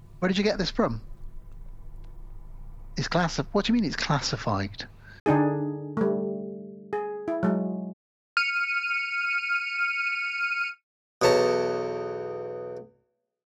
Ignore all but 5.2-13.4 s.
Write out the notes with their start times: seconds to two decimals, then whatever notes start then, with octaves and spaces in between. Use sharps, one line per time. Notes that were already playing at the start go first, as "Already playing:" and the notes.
5.26 D3 D4 D#4 G#4
5.97 G3 A3
6.93 G#4
7.28 E4
7.43 F#3 G#3
8.37 F6 C#7 D#7
11.22 B1 E2 C#5 A5 A#5